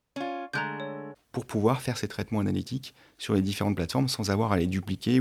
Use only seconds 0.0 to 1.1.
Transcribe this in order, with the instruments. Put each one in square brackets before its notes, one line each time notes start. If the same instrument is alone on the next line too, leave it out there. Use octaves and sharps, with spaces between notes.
[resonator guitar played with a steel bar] C#4 F4
[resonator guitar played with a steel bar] D3 G#3 A3 [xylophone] A#5 F#6 G6
[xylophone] C#5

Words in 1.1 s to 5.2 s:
pour pouvoir faire ces traitements analytiques sur les différentes plateformes sans avoir à les dupliquer